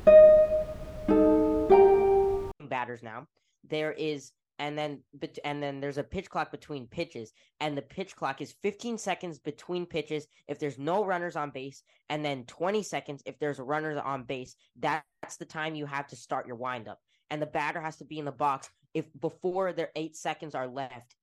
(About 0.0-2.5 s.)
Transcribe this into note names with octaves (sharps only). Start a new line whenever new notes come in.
D#5
D#4 A4
G4 G5 A#5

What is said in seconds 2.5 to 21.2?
batters now. There is and then and then there's a pitch clock between pitches and the pitch clock is 15 seconds between pitches if there's no runners on base and then 20 seconds if there's runners on base. That's the time you have to start your windup and the batter has to be in the box if before their 8 seconds are left